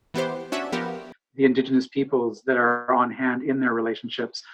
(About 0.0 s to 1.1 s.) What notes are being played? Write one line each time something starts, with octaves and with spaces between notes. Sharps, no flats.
E3 B3 G4 C5
C#4 D4 F#4 E5
F3 B3 G4 A#4